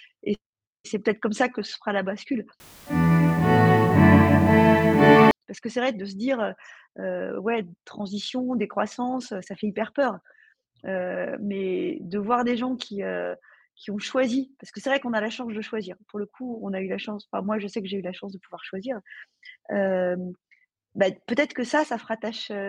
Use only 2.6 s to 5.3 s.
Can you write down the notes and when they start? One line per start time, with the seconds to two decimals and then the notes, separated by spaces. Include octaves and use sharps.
2.88 E2 E3 B3 D4
3.40 A2 E3 B3 F#4 A4
3.91 F#2 D3 A3 E4
4.44 E3 A3 E4 A4
4.96 D3 A3 D4 F#4 A4